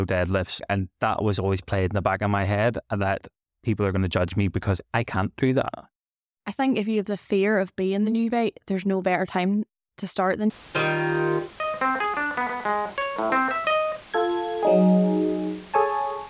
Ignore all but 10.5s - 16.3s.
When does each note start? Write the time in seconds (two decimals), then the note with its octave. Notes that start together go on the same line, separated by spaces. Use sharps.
10.75 D#3 G3 F4
11.60 D#5
11.81 C4
12.00 G#4
12.17 D4
12.37 B3
12.49 B3
12.65 G#3
12.98 C#5
13.18 A2
13.32 C4
13.51 E5
13.67 D#5
14.14 F4 A4 G#6
14.63 F#3 D#4 G#4
15.74 G#4 A4 C#5 G#5 A5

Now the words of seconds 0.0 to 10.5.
deadlifts, and that was always played in the back of my head uh, that people are going to judge me because I can't do that. I think if you have the fear of being the newbie, there's no better time to start than